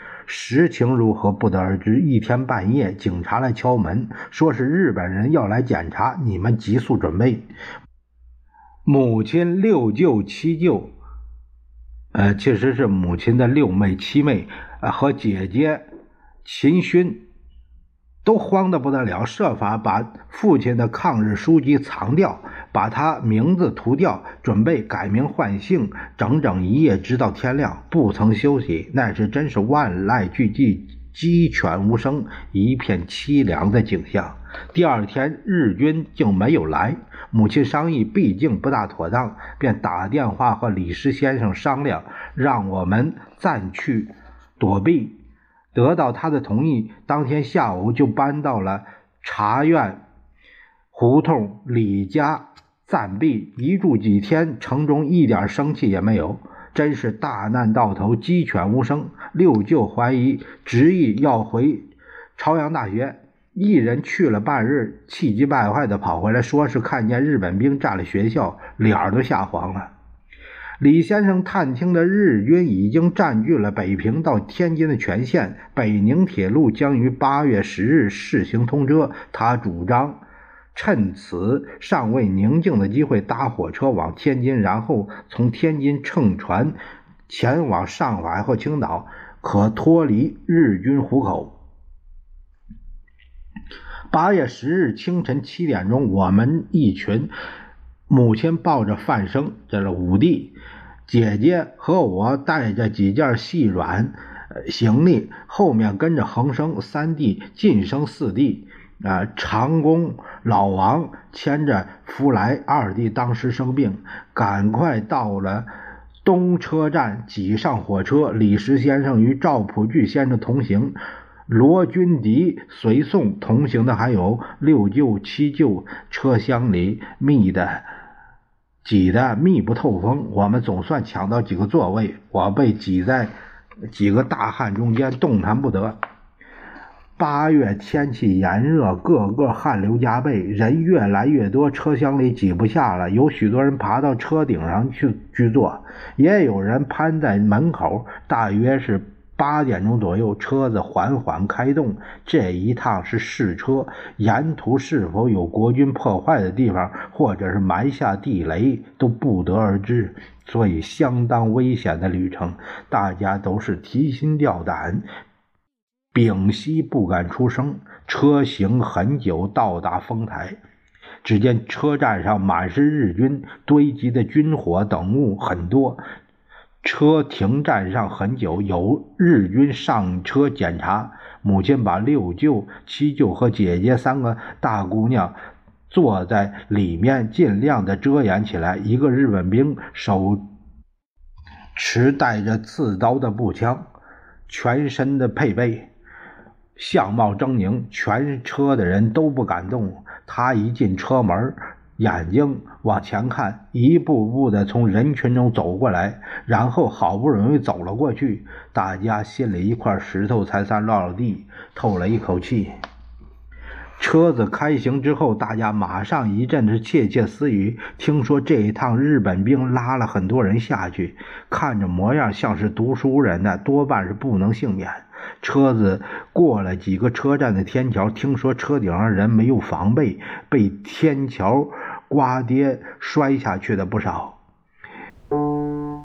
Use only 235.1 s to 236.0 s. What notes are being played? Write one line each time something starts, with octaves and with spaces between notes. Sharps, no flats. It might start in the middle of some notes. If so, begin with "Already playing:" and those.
D3